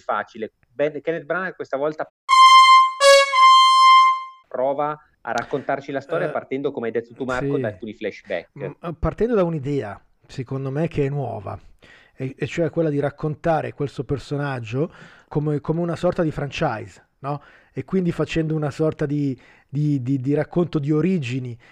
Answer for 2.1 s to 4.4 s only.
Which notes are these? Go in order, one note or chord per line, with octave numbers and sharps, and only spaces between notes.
C6
C#5
C6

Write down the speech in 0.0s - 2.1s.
facile. Ben, Kenneth Branagh questa volta